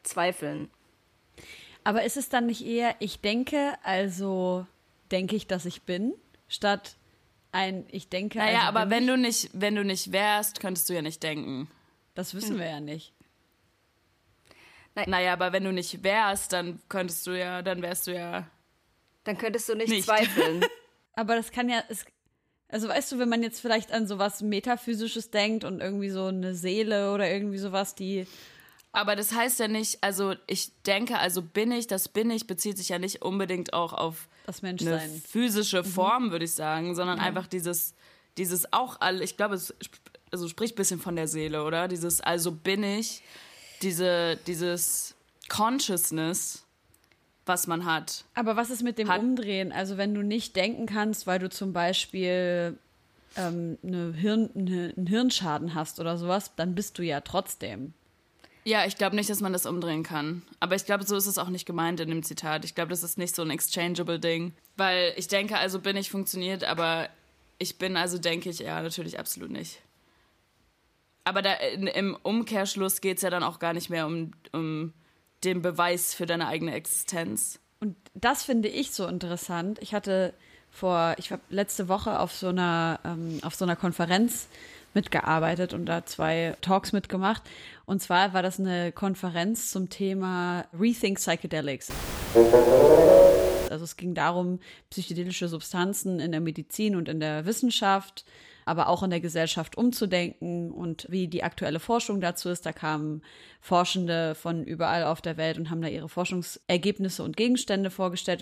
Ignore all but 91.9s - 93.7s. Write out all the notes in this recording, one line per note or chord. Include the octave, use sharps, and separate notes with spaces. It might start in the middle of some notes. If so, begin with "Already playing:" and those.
A#2
B2
C3
D3
D#3
E3
F#3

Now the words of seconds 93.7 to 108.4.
Also es ging darum, psychedelische Substanzen in der Medizin und in der Wissenschaft, aber auch in der Gesellschaft umzudenken und wie die aktuelle Forschung dazu ist. Da kamen Forschende von überall auf der Welt und haben da ihre Forschungsergebnisse und Gegenstände vorgestellt.